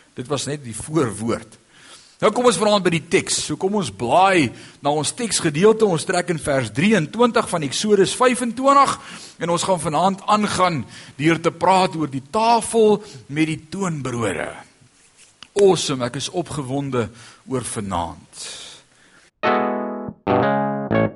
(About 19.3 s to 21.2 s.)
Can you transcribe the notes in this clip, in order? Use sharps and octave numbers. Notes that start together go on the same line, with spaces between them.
G#3 B3 E4 F#4 A4 D#5
G2 B2
C#3 G#3
A1 C#5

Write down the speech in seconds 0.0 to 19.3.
Dit was net die voorwoord. Nou kom ons vanaand by die teks. So kom ons blaai na ons teksgedeelte. Ons trek in vers 23 van Eksodus 25 en ons gaan vanaand aangaan deur te praat oor die tafel met die toonbrode. Awesome, ek is opgewonde oor vanaand.